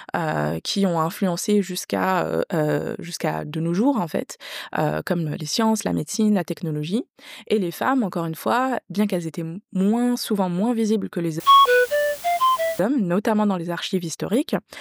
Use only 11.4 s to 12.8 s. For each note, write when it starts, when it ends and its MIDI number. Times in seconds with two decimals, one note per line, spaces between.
11.47 11.66 85
11.67 11.84 71
11.91 12.12 74
12.24 12.36 77
12.40 12.56 84
12.58 12.71 76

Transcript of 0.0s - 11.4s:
euh, qui ont influencé jusqu'à jusqu'à de nos jours en fait, comme les sciences, la médecine, la technologie. Et les femmes, encore une fois, bien qu'elles étaient moins souvent moins visibles que les